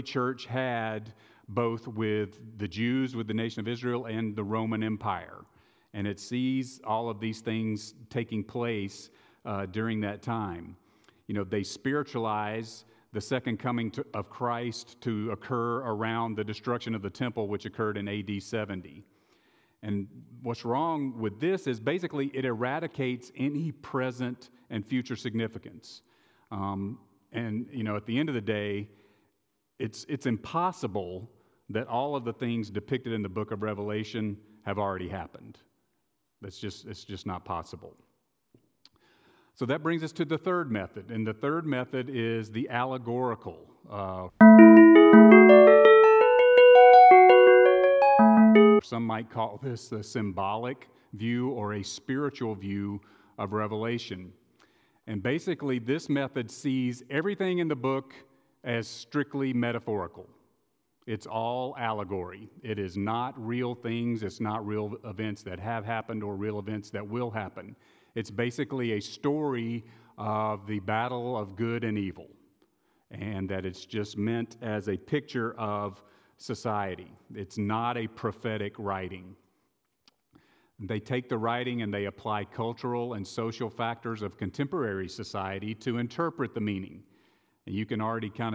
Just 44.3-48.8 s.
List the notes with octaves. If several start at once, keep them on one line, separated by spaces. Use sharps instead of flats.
A3
E4
E4
G#4
A3
F#4
D5
A4
A4
A5
B4
B4
B4
F#5
F#5
F#4
B4
F#4
C#5
C#5
G#5
A3
A3
G#4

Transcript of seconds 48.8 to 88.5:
some might call this the symbolic view or a spiritual view of Revelation. And basically, this method sees everything in the book as strictly metaphorical. It's all allegory. It is not real things, it's not real events that have happened or real events that will happen. It's basically a story of the battle of good and evil, and that it's just meant as a picture of society. It's not a prophetic writing. They take the writing and they apply cultural and social factors of contemporary society to interpret the meaning. And you can already kind